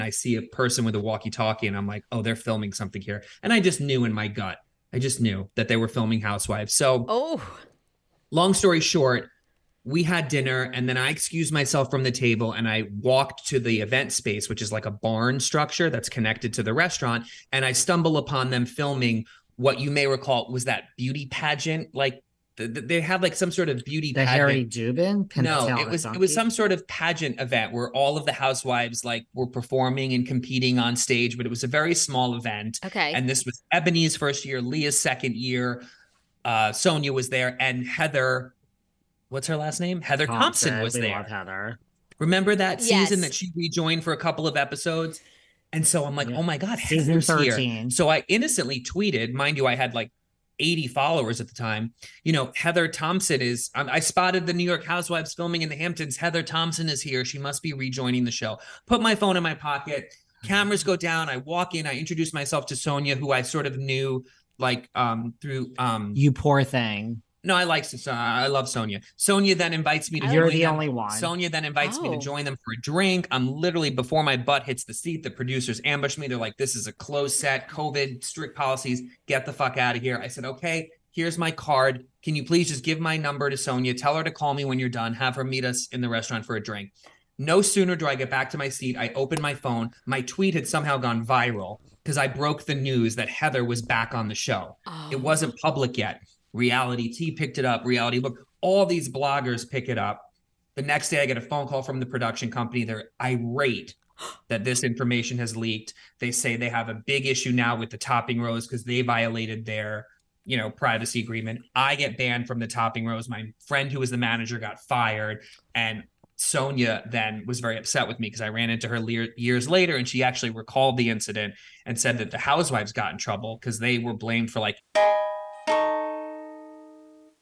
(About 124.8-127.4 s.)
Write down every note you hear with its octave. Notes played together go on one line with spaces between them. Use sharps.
D#5 G5 G#5 B5
D#4 A4 C#6